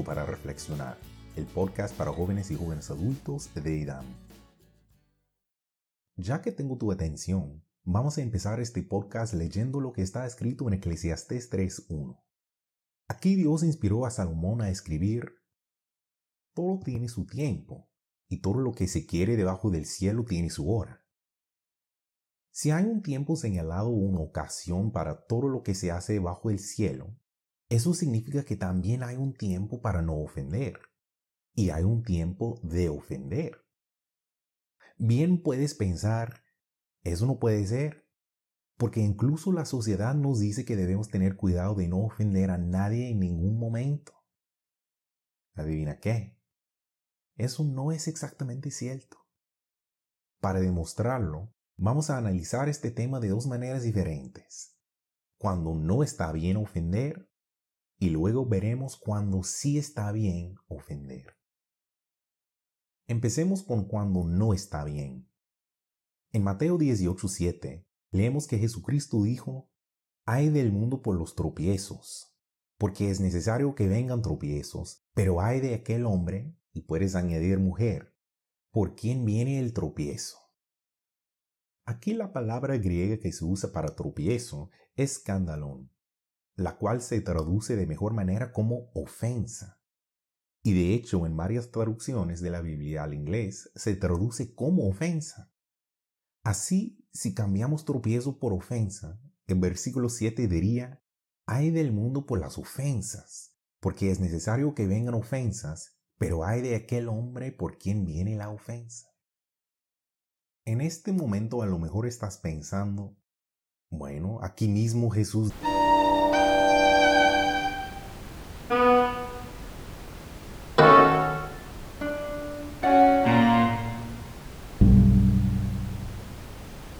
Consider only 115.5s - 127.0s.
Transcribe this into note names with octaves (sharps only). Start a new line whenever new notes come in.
G2 E3 D4 A#5
G5
B3
D#3 A3 A#3 C#4 F#4 A4
D4
C#4 F#4 D5 F#5
A#2 A#5
B1 G2